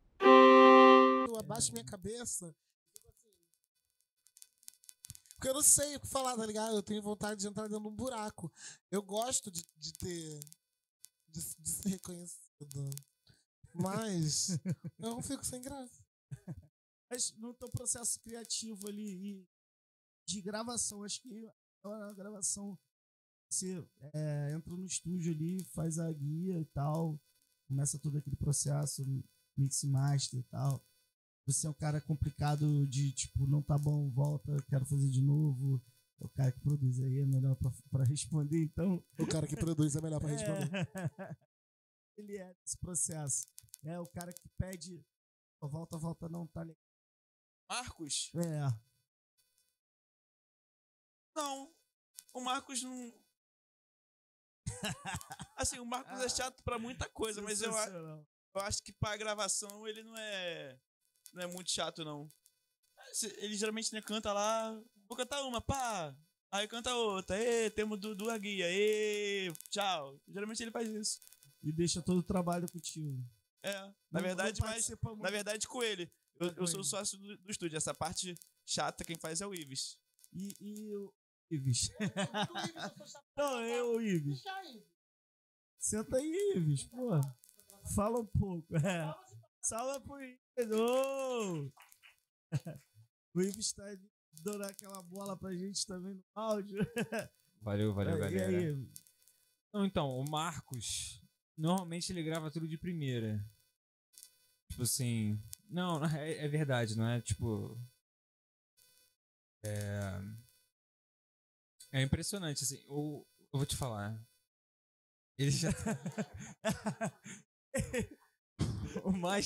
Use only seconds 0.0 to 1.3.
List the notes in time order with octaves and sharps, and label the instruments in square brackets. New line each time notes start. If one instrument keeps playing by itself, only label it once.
[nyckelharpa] C4 G4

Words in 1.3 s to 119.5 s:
eu abaixo minha cabeça. Porque eu não sei o que falar, tá ligado? Eu tenho vontade de entrar dentro de um buraco. Eu gosto de, de ter. De, de ser reconhecido. Mas eu não fico sem graça. Mas no teu processo criativo ali e de gravação, acho que na gravação você é, entra no estúdio ali, faz a guia e tal, começa todo aquele processo, mix master e tal. Você é um cara complicado de tipo, não tá bom, volta, quero fazer de novo. É o cara que produz aí, é melhor pra, pra responder, então. O cara que produz é melhor pra responder. É. Ele é desse processo. É o cara que pede, "Ó, volta, volta, não, tá legal. Marcos? É. Não. O Marcos não. Assim, o Marcos é chato pra muita coisa, mas eu, eu acho que pra gravação ele não é. Não é muito chato, não. Ele geralmente né, canta lá. Vou cantar uma, pá! Aí canta outra. Ê, temos do, do guia. Ê, tchau. Geralmente ele faz isso. E deixa todo o trabalho contigo. É. Na Não- verdade, mas. Na verdade, com ele. Eu, eu sou sócio do, do estúdio. Essa parte chata quem faz é o Ives. E, e o Ives? Não, eu, o Ives. Senta aí, Ives, pô. Fala um pouco. É. Salva pro Ives. Ô! O Ives tá dando aquela bola pra gente também no áudio. Valeu, valeu, galera. aí? Não, então, o Marcos, normalmente ele grava tudo de primeira. Tipo assim. Não, é, é verdade, não é? Tipo. É. É impressionante, assim. O, eu vou te falar. Ele já. o mais